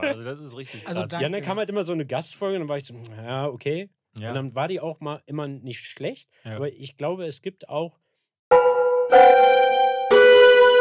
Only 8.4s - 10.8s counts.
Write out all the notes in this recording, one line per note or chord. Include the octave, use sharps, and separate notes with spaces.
B4 G#5 B5
B4 C5 F#5 G5
G#4 B4